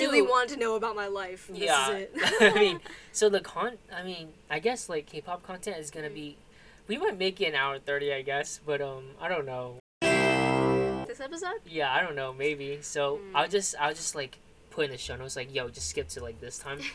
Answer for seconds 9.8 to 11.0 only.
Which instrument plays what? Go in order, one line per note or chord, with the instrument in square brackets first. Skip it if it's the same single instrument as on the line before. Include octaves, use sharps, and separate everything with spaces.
[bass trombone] C2 [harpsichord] E4 G4 C6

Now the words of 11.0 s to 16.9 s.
this episode. Yeah, I don't know, maybe. So Mm. I'll just, I'll just like put in the show notes, like, yo, just skip to like this time.